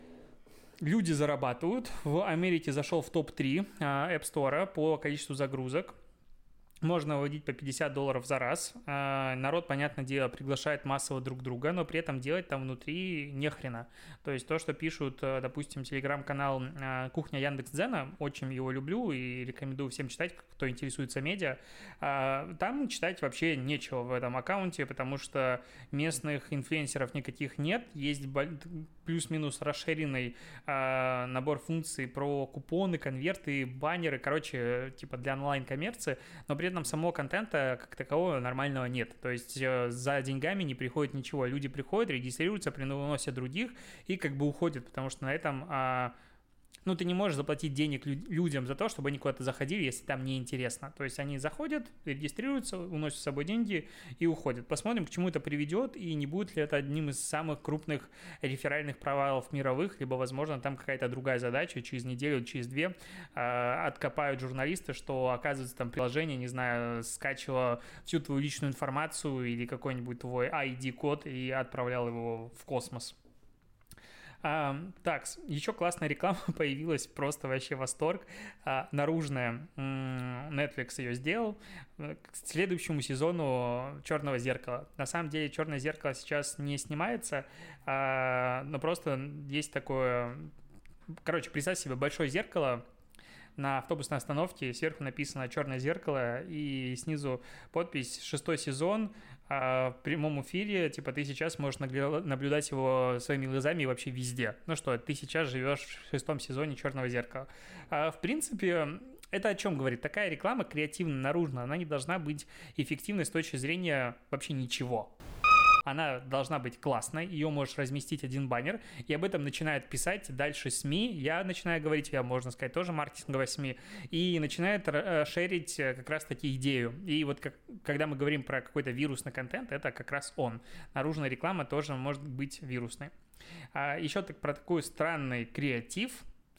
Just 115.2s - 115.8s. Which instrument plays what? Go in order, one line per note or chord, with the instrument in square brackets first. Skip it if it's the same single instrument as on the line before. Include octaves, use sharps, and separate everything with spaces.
[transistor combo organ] D#6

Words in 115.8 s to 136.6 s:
Она должна быть классной, ее можешь разместить один баннер, и об этом начинают писать дальше СМИ. Я начинаю говорить, я, можно сказать, тоже маркетинговая СМИ, и начинают э, шерить э, как раз таки идею. И вот как, когда мы говорим про какой-то вирусный контент, это как раз он. Наружная реклама тоже может быть вирусной. А еще так, про такой странный креатив.